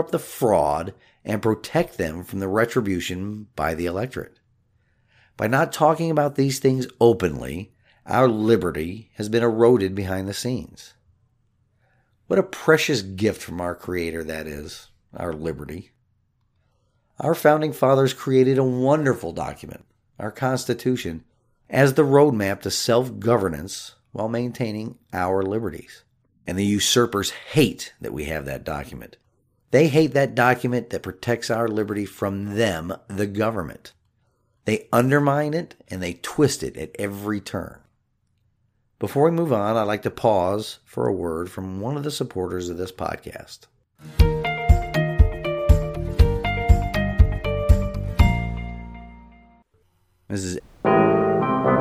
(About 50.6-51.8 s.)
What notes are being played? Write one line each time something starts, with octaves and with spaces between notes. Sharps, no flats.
A1 A2 G#3 A#4 D#5
C3 G5
C2 C3 B3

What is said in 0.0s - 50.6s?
up the fraud and protect them from the retribution by the electorate. By not talking about these things openly, our liberty has been eroded behind the scenes. What a precious gift from our Creator that is, our liberty. Our founding fathers created a wonderful document, our Constitution, as the roadmap to self governance while maintaining our liberties. And the usurpers hate that we have that document. They hate that document that protects our liberty from them, the government. They undermine it and they twist it at every turn. Before we move on, I'd like to pause for a word from one of the supporters of this podcast. Mrs.